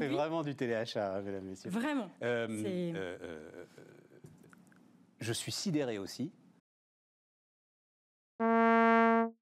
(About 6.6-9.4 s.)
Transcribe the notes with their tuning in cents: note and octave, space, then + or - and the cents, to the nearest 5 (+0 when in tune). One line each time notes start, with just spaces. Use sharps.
A#3 -35